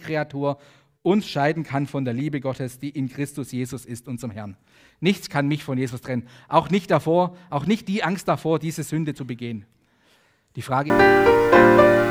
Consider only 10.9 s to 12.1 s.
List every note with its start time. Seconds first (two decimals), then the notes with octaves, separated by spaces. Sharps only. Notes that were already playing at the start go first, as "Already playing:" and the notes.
Already playing: A#2 G3 D4 F4
10.99 G4
11.26 A#4
11.52 A#2 G3 D4 F4 C5
11.78 D5